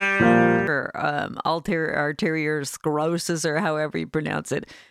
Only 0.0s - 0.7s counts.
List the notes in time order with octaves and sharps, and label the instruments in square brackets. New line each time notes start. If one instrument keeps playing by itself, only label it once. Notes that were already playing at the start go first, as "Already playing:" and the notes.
Already playing: [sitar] G3
[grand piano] A#2 F3 A#3 F4